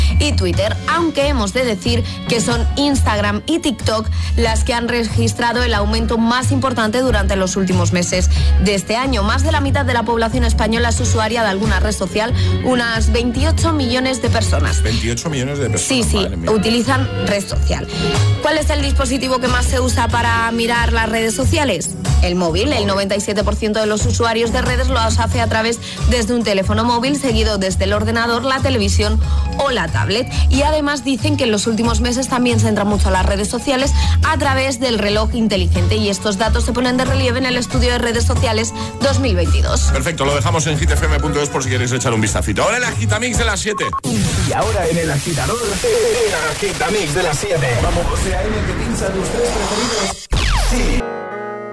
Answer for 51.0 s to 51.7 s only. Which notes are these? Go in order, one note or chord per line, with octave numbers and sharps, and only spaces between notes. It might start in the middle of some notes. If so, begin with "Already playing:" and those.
Already playing: G#2 D#3 F#3 A#3 G#4 B4
A#2 G#3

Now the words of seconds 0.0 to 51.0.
y Twitter. Aunque hemos de decir que son Instagram y TikTok las que han registrado el aumento más importante durante los últimos meses de este año. Más de la mitad de la población española es usuaria de alguna red social, unas 28 millones de personas. 28 millones de personas. Sí, sí, utilizan red social. ¿Cuál es el dispositivo que más se usa para mirar las redes sociales? El móvil. El 97% de los usuarios de redes lo hace a través desde un teléfono móvil, seguido desde el ordenador, la televisión o la tablet. Y además dicen que en los últimos meses también se entra mucho a las redes sociales a través del reloj inteligente. Y estos datos se ponen de relieve en el estudio de redes sociales 2022. Perfecto, lo dejamos en hitfm.es por si queréis echar un vistacito. Ahora el Agitamix de las 7. Y ahora en el agitador, el agitamix de las 7. Vamos, José A.M. que pincha tus tres preferidos sin